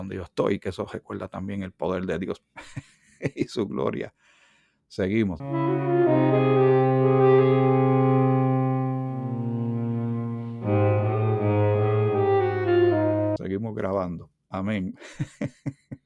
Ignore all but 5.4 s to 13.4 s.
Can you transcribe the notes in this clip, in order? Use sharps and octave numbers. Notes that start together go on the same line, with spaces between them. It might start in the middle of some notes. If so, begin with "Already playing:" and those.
Already playing: C#3
E4
F#4
F4
C3 D#4
G#4
G4
G#4
G4
G#4
A#2
G#2 G4
F#4
A2
G#4
G#2
A2
G#2 G4
F#4
F4
D#4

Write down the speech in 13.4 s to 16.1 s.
seguimos grabando. Amén.